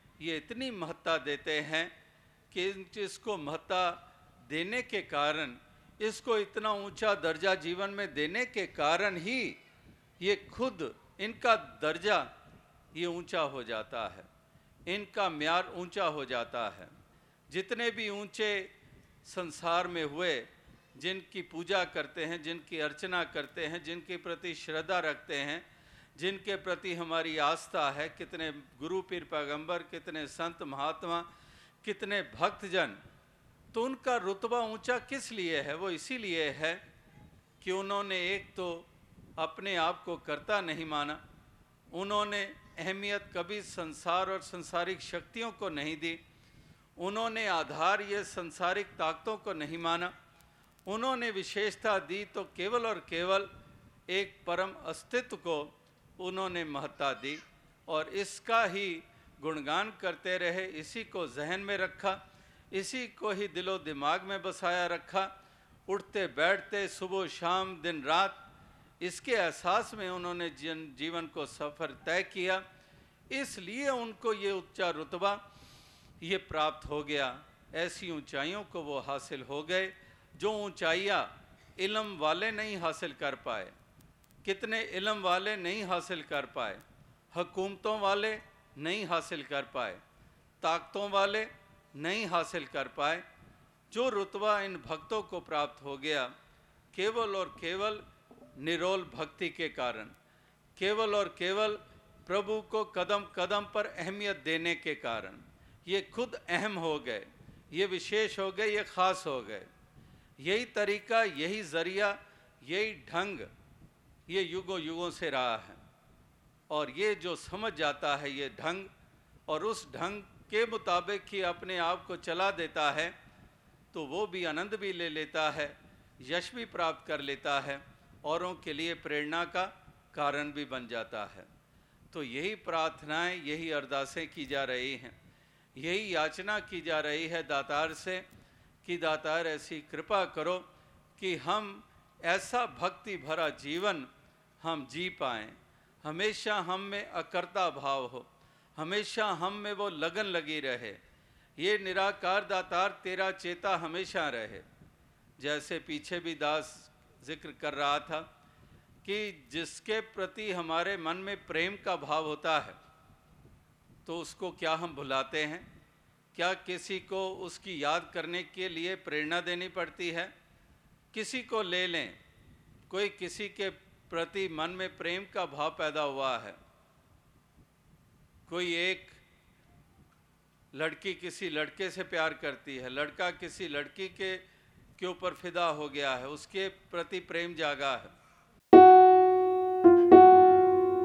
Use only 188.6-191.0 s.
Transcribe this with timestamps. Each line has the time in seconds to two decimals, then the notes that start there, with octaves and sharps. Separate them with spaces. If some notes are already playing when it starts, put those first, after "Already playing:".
188.73 F#4
189.84 F4
190.12 F#4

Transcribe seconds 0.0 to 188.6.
ये इतनी महत्ता देते हैं कि इसको महत्ता देने के कारण, इसको इतना ऊँचा दर्जा जीवन में देने के कारण ही ये खुद, इनका दर्जा ये ऊँचा हो जाता है। इनका म्यार ऊँचा हो जाता है। जितने भी ऊँचे संसार में हुए जिनकी पूजा करते हैं, जिनकी अर्चना करते हैं, जिनके प्रति श्रद्धा रखते हैं, जिनके प्रति हमारी आस्था है, कितने गुरु पीर पैगंबर, कितने संत महात्मा, कितने भक्तजन तो उनका रुतबा ऊँचा किस लिए है? वो इसीलिए है कि उन्होंने एक तो अपने आप को करता नहीं माना, उन्होंने अहमियत कभी संसार और संसारिक शक्तियों को नहीं दी, उन्होंने आधार ये संसारिक ताकतों को नहीं माना उन्होंने विशेषता दी तो केवल और केवल एक परम अस्तित्व को उन्होंने महत्ता दी और इसका ही गुणगान करते रहे, इसी को जहन में रखा, इसी को ही दिलो दिमाग में बसाया रखा, उठते बैठते सुबह शाम दिन रात, इसके एहसास में उन्होंने जन जीवन को सफ़र तय किया, इसलिए उनको ये उच्चा रुतबा, ये प्राप्त हो गया, ऐसी ऊंचाइयों को वो हासिल हो गए जो ऊंचाइयाँ इलम वाले नहीं हासिल कर पाए, कितने इलम वाले नहीं हासिल कर पाए, हकूमतों वाले नहीं हासिल कर पाए, ताकतों वाले नहीं हासिल कर पाए, जो रुतबा इन भक्तों को प्राप्त हो गया, केवल और केवल निरोल भक्ति के कारण, केवल और केवल प्रभु को कदम कदम पर अहमियत देने के कारण, ये खुद अहम हो गए, ये विशेष हो गए, ये ख़ास हो गए। यही तरीका, यही ज़रिया, यही ढंग ये युगों युगों से रहा है। और ये जो समझ जाता है ये ढंग, और उस ढंग के मुताबिक ही अपने आप को चला देता है तो वो भी आनंद भी ले लेता है, यश भी प्राप्त कर लेता है, औरों के लिए प्रेरणा का कारण भी बन जाता है। तो यही प्रार्थनाएँ, यही अरदासें की जा रही हैं, यही याचना की जा रही है दातार से कि दातार ऐसी कृपा करो कि हम ऐसा भक्ति भरा जीवन हम जी पाएँ। हमेशा हम में अकर्ता भाव हो। हमेशा हम में वो लगन लगी रहे। ये निराकार दातार तेरा चेता हमेशा रहे। जैसे पीछे भी दास ज़िक्र कर रहा था कि जिसके प्रति हमारे मन में प्रेम का भाव होता है तो उसको क्या हम भुलाते हैं? क्या किसी को उसकी याद करने के लिए प्रेरणा देनी पड़ती है? किसी को ले लें। कोई किसी के प्रति मन में प्रेम का भाव पैदा हुआ है। कोई एक लड़की किसी लड़के से प्यार करती है। लड़का किसी लड़की के के ऊपर फिदा हो गया है। उसके प्रति प्रेम जागा है।